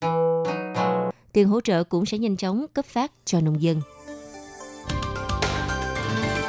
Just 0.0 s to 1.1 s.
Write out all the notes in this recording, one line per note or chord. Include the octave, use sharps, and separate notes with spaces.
E3
F#3 D#4
B2 F3 F#3 G#3 A3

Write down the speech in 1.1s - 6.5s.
Tiền hỗ trợ cũng sẽ nhanh chóng cấp phát cho nông dân.